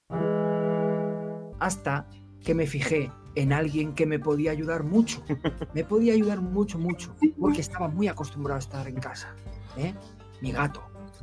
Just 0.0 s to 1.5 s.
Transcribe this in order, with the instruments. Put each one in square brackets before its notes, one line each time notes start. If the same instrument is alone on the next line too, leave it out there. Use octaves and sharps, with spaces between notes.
[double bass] E3 G#3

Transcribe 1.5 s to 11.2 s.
Hasta que me fijé en alguien que me podía ayudar mucho. Me podía ayudar mucho, mucho, porque estaba muy acostumbrado a estar en casa. ¿eh? Mi gato.